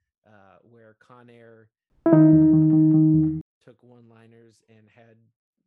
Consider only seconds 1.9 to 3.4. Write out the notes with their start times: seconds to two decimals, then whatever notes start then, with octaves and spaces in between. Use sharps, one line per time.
2.06 E4
2.12 D#3 D#4
2.33 E2
2.53 D#3
2.73 D#3
2.94 D#3
3.14 E2